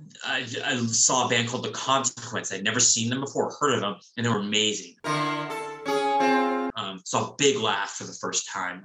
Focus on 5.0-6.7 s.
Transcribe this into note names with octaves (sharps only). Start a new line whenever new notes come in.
D3 E4 A#4
A4
C#4 G#4
C4 F4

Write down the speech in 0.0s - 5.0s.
I, I saw a band called The Consequence. I'd never seen them before, heard of them, and they were amazing.